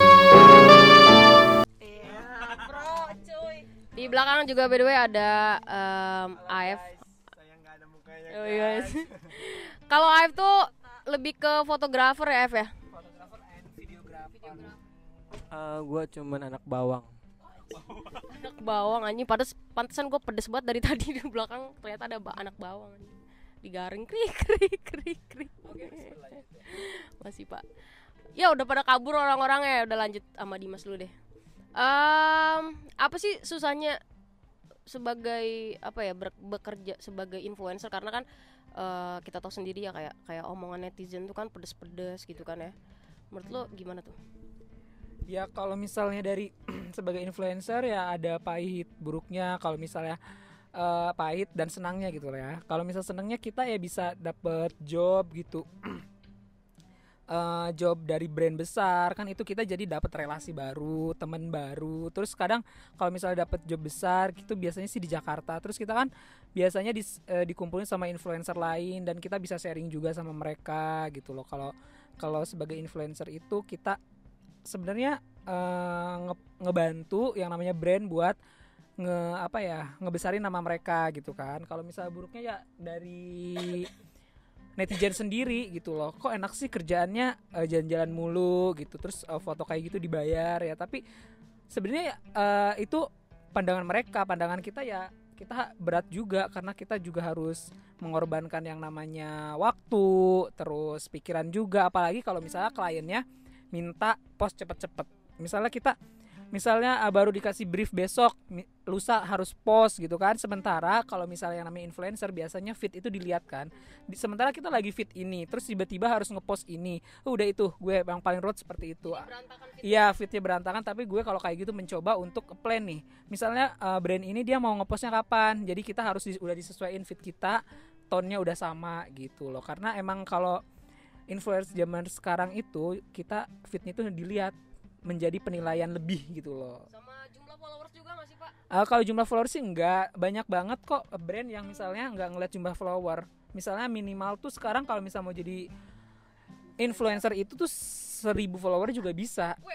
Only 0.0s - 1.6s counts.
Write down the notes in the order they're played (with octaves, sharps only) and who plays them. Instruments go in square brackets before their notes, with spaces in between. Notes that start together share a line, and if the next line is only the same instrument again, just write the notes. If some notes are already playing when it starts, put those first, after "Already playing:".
Already playing: [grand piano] G2 F#3 [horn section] C#5
[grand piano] C#3 E3 G3 B3
[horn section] D5
[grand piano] B2 A3 E4 A4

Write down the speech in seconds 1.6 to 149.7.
Iya, pro cuy Di belakang juga by the way ada em, AF. Saya nggak ada mukanya. Oh, iya. Kalau AF tuh lebih ke fotografer ya, F ya? Fotografer and videographer. Eh, gua cuman anak bawang. Anak bawang anjing, pantes pantesan gue pedes banget dari tadi di belakang ternyata ada ba- anak bawang anjing. Digaring krik krik krik krik. Masih, Pak. Ya udah pada kabur orang-orangnya, udah lanjut sama Dimas dulu deh. Em, apa sih susahnya sebagai apa ya bekerja sebagai influencer karena kan eh, kita tahu sendiri ya kayak kayak omongan netizen tuh kan pedes-pedes gitu kan ya. Menurut lo gimana tuh? Ya kalau misalnya dari sebagai influencer ya ada pahit buruknya. Kalau misalnya eh, pahit dan senangnya gitu ya. Kalau misal senangnya kita ya bisa dapet job gitu. Eh, job dari brand besar kan itu kita jadi dapat relasi baru, teman baru. Terus kadang kalau misalnya dapat job besar gitu biasanya sih di Jakarta. Terus kita kan biasanya dis- eh, dikumpulin sama influencer lain dan kita bisa sharing juga sama mereka gitu loh. Kalau kalau sebagai influencer itu kita sebenarnya eh, nge- ngebantu yang namanya brand buat nge apa ya ngebesarin nama mereka gitu kan kalau misalnya buruknya ya dari netizen sendiri gitu loh. Kok enak sih kerjaannya eh, jalan-jalan mulu gitu terus eh, foto kayak gitu dibayar ya. Tapi sebenarnya ya, eh, itu pandangan mereka pandangan kita ya kita berat juga karena kita juga harus mengorbankan yang namanya waktu terus pikiran juga. Apalagi kalau misalnya kliennya minta post cepet-cepet. Misalnya kita misalnya ah, baru dikasih brief besok lusa harus post gitu kan. Sementara kalau misalnya yang namanya influencer biasanya fit itu dilihat kan. Di- sementara kita lagi fit ini terus tiba-tiba harus ngepost ini. Udah itu gue yang paling road seperti itu. Iya fitnya berantakan tapi gue kalau kayak gitu mencoba untuk plan nih. Misalnya uh, brand ini dia mau ngepostnya kapan? Jadi kita harus di- udah disesuaikan fit kita tone-nya udah sama gitu loh. Karena emang kalau influencer zaman sekarang itu kita fitnya itu dilihat menjadi penilaian lebih gitu loh Sama jumlah followers juga gak sih, Pak? Uh, kalau jumlah follower sih enggak banyak banget kok brand yang misalnya nggak ngeliat jumlah follower. Misalnya minimal tuh sekarang kalau misalnya mau jadi influencer itu tuh seribu follower juga bisa.